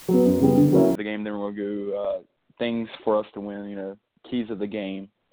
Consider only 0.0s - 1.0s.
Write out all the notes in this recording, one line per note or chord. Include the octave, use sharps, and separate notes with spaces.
F#3 B3
F#2
C#3 G3 B3
D3
F#3 A#3 C#4 E4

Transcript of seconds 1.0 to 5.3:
the game. Then we're going to go uh, things for us to win. You know, keys of the game.